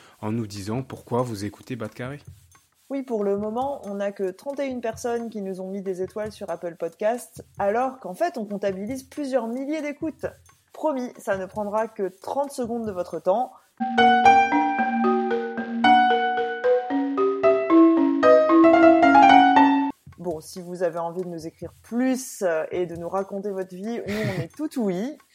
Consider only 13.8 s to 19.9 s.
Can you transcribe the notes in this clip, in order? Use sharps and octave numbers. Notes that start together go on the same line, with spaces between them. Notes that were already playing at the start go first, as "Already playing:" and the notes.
Already playing: A#3
A#4 F#5
A#4 G5
D4
A#3
F#4
A#4
A#3
D4 F#5
A#4
A#4
B4
C#4
G4
G4 E5
E4
C#4
B4 D#5
E4
E5
E4 F5
E5
C#4 F5
G#5
G5
C#4 F#5
C#4 A5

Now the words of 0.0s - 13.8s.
en nous disant pourquoi vous écoutez Bas de Carré. Oui, pour le moment, on n'a que 31 personnes qui nous ont mis des étoiles sur Apple Podcast, alors qu'en fait, on comptabilise plusieurs milliers d'écoutes. Promis, ça ne prendra que 30 secondes de votre temps.